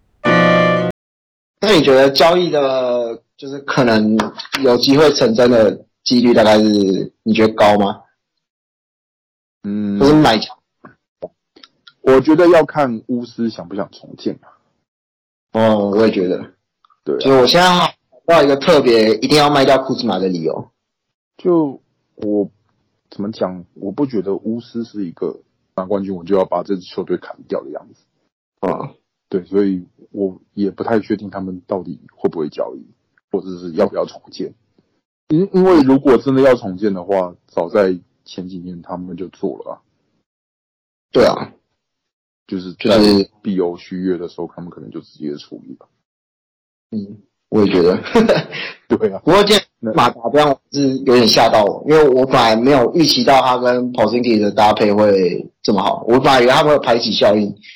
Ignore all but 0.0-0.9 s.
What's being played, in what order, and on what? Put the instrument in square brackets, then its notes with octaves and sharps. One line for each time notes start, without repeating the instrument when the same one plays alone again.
[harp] B2 D#4 [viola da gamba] F3 [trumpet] D5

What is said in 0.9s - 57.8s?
那你觉得交易的，就是可能有机会成真的几率大概是你觉得高吗？嗯，不是买强，我觉得要看巫师想不想重建啊。哦，我也觉得，对啊，所以我现在要到一个特别一定要卖掉库兹马的理由。就我怎么讲，我不觉得巫师是一个拿冠军我就要把这支球队砍掉的样子啊。对，所以我也不太确定他们到底会不会交易，或者是要不要重建。因因为如果真的要重建的话，早在前几年他们就做了啊。对啊，就是就是必有续约的时候，他们可能就直接处理吧。嗯，我也觉得。对啊，不过今天马达这样是有点吓到我，因为我本来没有预期到他跟 Porzingis 的搭配会这么好，我本来以为他们会排挤效应，